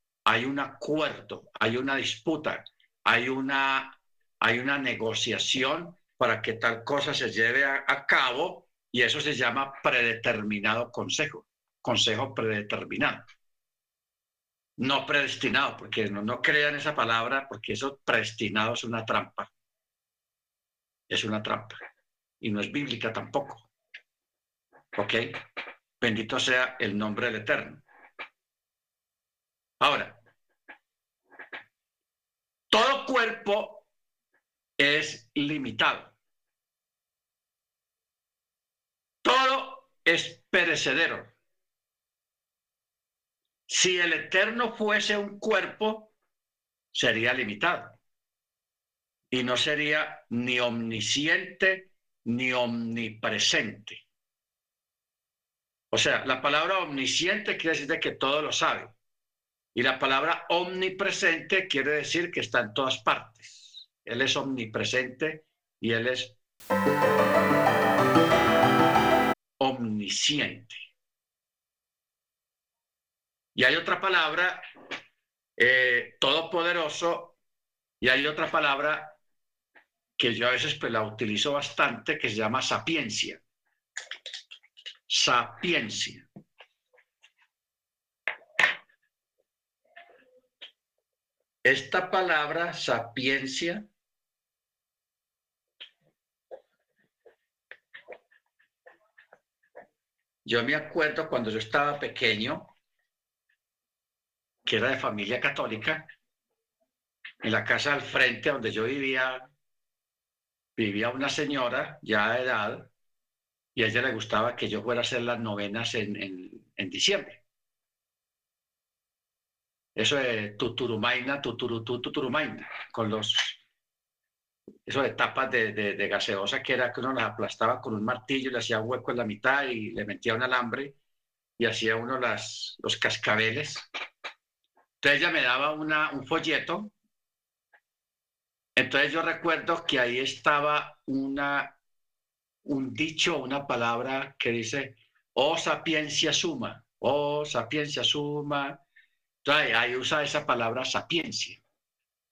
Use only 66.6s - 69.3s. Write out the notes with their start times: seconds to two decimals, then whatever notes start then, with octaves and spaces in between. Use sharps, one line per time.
66.70 G2 C5
66.86 D3 A4
67.02 A1 C5
67.18 A1 D5
67.34 G2 E5
67.50 D3
67.66 A1 G5
67.82 A1
67.98 C3 D5
68.15 E3
68.31 D2 E5
68.47 D2
68.62 C3 G5
68.79 E3 A5
68.95 D2 G5
69.11 E5